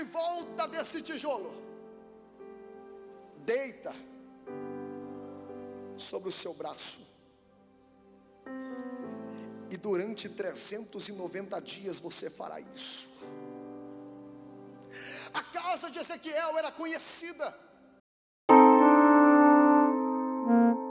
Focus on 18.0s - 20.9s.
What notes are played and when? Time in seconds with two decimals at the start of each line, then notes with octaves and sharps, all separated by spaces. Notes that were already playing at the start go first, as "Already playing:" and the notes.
18.49 C4 D#4 A4
18.76 D4
20.41 A#3